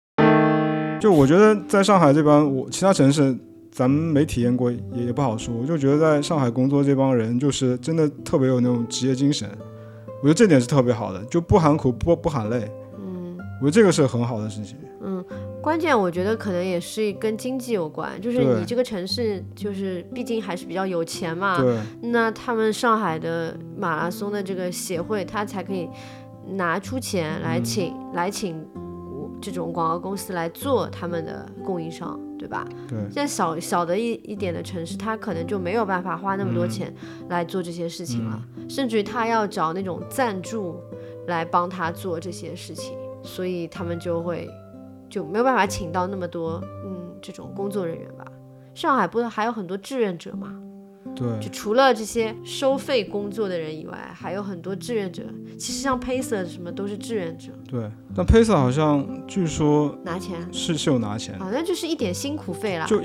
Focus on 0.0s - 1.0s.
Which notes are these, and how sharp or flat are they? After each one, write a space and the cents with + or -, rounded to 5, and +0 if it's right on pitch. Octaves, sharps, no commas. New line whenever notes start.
D#3 +0 A3 +0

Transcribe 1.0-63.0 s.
就我觉得在上海这帮我其他城市咱们没体验过也也不好说，我就觉得在上海工作这帮人就是真的特别有那种职业精神，我觉得这点是特别好的，就不喊苦不不喊累，嗯我觉得这个是很好的事情。嗯，关键我觉得可能也是跟经济有关，就是你这个城市就是毕竟还是比较有钱嘛，对那他们上海的马拉松的这个协会，他才可以拿出钱来请、来请我这种广告公司来做他们的供应商，对吧？对现在小小的一一点的城市，他可能就没有办法花那么多钱来做这些事情了，甚至于他要找那种赞助来帮他做这些事情，所以他们就会就没有办法请到那么多嗯这种工作人员吧。上海不是还有很多志愿者吗？对就除了这些收费工作的人以外，还有很多志愿者。其实像 Pacer 什么都是志愿者，对，但 Pacer 好像据说拿钱，是是有拿钱，好像就是一点辛苦费啦就。